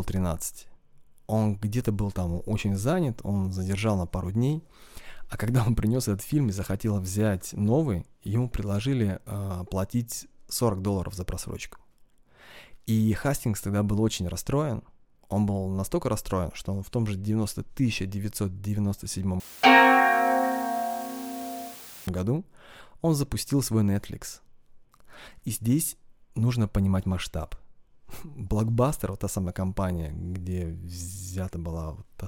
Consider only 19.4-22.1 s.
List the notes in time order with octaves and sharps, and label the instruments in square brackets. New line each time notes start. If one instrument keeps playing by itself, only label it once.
[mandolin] A#3 C4 F#4 A#4